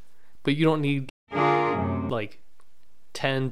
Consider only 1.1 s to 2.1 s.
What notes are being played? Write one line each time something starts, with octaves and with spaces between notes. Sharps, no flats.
D3 D4 F4 G#4 A#4
F#2 A2 C3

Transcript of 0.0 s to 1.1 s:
But you don't need